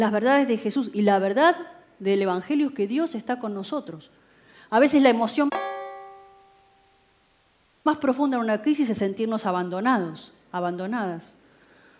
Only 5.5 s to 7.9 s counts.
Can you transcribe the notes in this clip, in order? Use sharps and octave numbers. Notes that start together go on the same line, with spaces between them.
G4 C#5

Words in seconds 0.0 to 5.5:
las verdades de Jesús. Y la verdad del Evangelio es que Dios está con nosotros. A veces la emoción